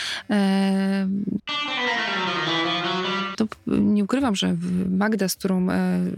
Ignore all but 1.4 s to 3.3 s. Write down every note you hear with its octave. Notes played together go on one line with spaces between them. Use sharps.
D4
C4
B3
A#3
A3
G3
F#3
F3
D#3
E3
F3
F#3
G3